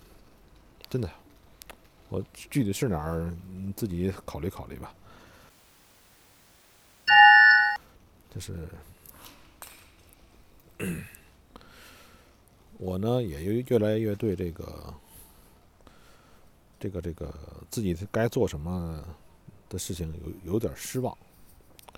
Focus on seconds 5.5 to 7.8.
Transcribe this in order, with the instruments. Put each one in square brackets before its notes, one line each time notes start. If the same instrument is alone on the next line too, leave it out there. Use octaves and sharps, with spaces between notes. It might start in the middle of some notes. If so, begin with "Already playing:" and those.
[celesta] G#5 A#6 F7 [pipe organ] F#6 A6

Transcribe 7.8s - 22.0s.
就是我呢，也越越来越对这个、这个、这个自己该做什么的事情有有点失望，